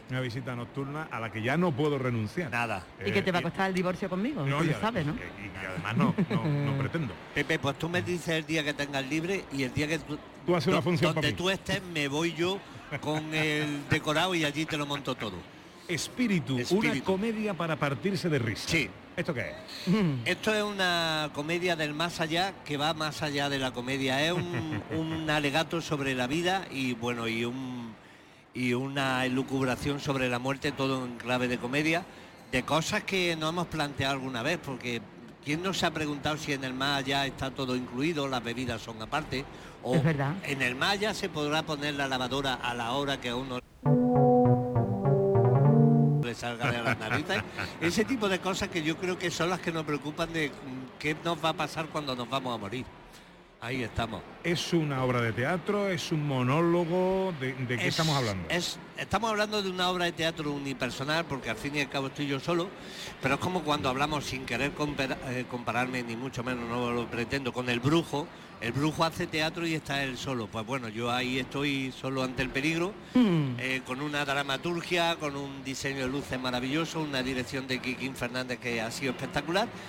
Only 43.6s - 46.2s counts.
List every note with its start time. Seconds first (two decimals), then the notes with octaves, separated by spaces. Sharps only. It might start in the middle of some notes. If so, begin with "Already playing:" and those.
43.85 D3 B3
44.15 C#3
44.45 B2
44.75 A#2 G3
45.05 C#3
45.35 A#2
45.45 B2
45.55 C#3
45.65 D3 A#3